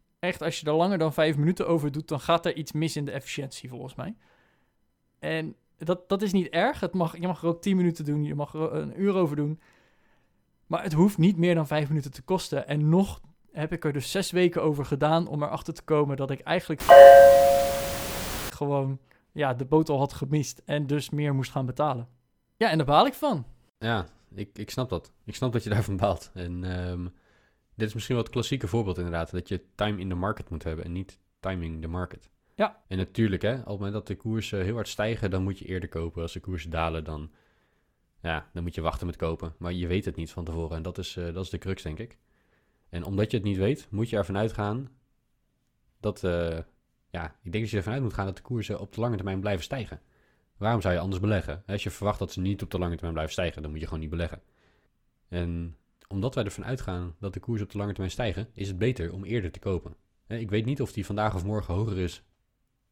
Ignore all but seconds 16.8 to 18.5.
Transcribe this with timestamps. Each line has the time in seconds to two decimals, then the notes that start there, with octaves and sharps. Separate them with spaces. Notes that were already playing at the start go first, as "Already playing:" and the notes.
16.89 C#5 F5 C6